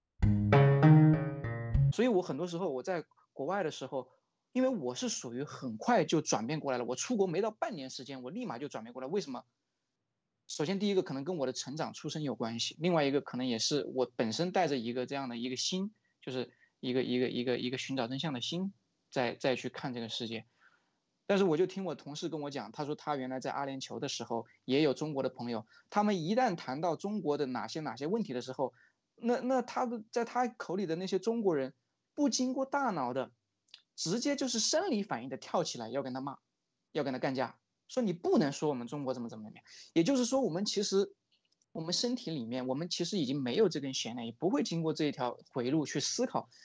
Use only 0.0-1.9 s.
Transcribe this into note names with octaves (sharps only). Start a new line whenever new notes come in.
G#2
C#3
D#3
C#3
A#2
C#3